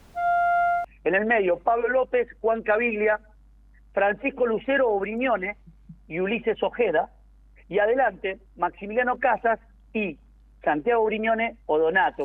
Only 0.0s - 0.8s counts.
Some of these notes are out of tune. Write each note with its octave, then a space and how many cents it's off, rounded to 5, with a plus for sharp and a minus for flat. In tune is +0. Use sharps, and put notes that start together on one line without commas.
F5 -5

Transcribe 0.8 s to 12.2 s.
en el medio Pablo López, Juan Caviglia, Francisco Lucero o Briñone y Ulises Ojeda, y adelante Maximiliano Casas y Santiago Briñone o Donato.